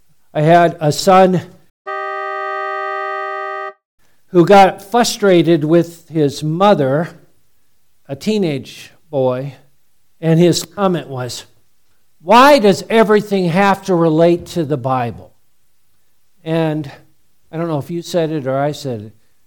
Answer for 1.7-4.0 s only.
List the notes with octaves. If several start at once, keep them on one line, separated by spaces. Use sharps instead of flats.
G4 D#5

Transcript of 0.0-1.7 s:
I had a son